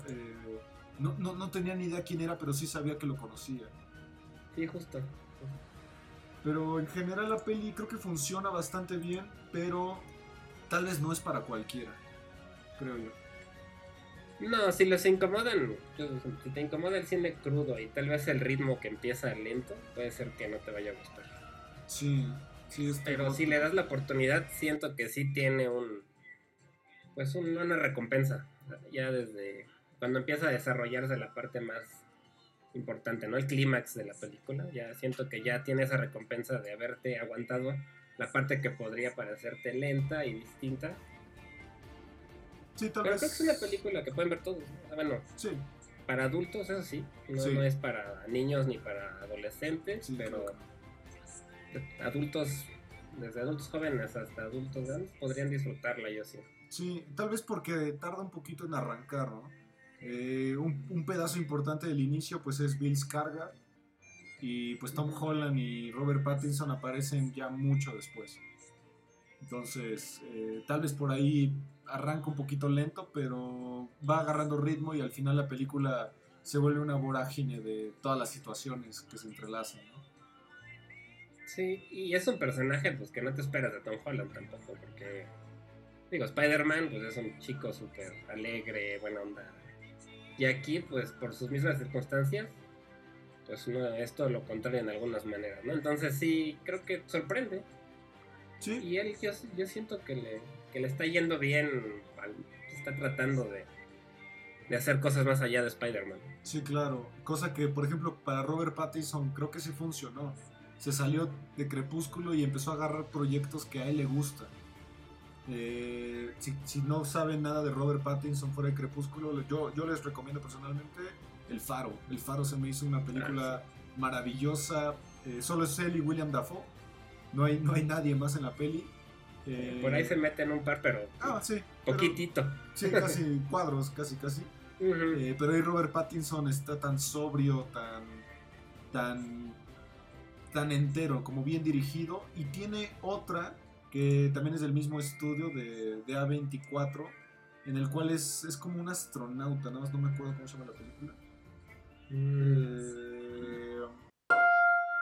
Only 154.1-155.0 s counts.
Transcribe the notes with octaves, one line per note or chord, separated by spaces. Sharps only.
F5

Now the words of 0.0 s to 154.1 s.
eh, no, no, no tenía ni idea quién era, pero sí sabía que lo conocía. Sí, justo. Pero en general la peli creo que funciona bastante bien, pero tal vez no es para cualquiera, creo yo. No, si los incomodan, si te incomoda el cine crudo y tal vez el ritmo que empieza lento, puede ser que no te vaya a gustar. Sí, sí, este Pero si le das la oportunidad, siento que sí tiene un. Pues un- una recompensa. Ya desde cuando empieza a desarrollarse la parte más importante, ¿no? El clímax de la película. Ya siento que ya tiene esa recompensa de haberte aguantado la parte que podría parecerte lenta y distinta. Sí, tal Pero vez. creo que es una película que pueden ver todos. ¿no? Bueno, Sí, para adultos, eso sí. No, Sí. no es para niños ni para adolescentes, Sí, pero claro. adultos, desde adultos jóvenes hasta adultos grandes, podrían disfrutarla, yo sí. sí, tal vez porque tarda un poquito en arrancar, ¿no? Eh, un, un pedazo importante del inicio pues es Bill Skarsgård y pues Tom Holland y Robert Pattinson aparecen ya mucho después. Entonces, eh, tal vez por ahí arranca un poquito lento, pero va agarrando ritmo y al final la película se vuelve una vorágine de todas las situaciones que se entrelazan, ¿no? Sí, y es un personaje pues que no te esperas de Tom Holland tampoco, porque digo, Spider-Man pues es un chico súper alegre, buena onda. Y aquí pues por sus mismas circunstancias, pues no es todo lo contrario en algunas maneras, ¿no? Entonces sí, creo que sorprende. Sí, Y él yo, yo siento que le, que le está yendo bien, está tratando de, de hacer cosas más allá de Spider-Man. Sí, claro. Cosa que, por ejemplo, para Robert Pattinson creo que sí funcionó. Se salió de Crepúsculo y empezó a agarrar proyectos que a él le gustan. Eh, si, si no saben nada de Robert Pattinson fuera de Crepúsculo, yo, yo les recomiendo personalmente El Faro. El Faro se me hizo una película maravillosa. Eh, solo es él y William Dafoe. No hay, no hay nadie más en la peli. Eh, Por ahí se meten un par, pero Ah, sí. pero- poquitito. sí, casi cuadros, casi, casi. Eh, pero ahí Robert Pattinson está tan sobrio, tan, tan, tan entero, como bien dirigido. Y tiene otra que también es del mismo estudio de, de A24, en el cual es, es como un astronauta, nada más no me acuerdo cómo se llama la película. Eh,